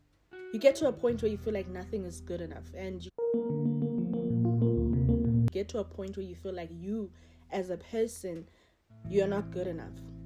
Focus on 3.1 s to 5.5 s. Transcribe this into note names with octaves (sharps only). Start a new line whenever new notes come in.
A#4
A#3
D3
A#3
A#3
F3
A#3
A#2
F4
A#3
D2
C3
A#3
A#2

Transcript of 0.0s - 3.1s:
you get to a point where you feel like nothing is good enough, and you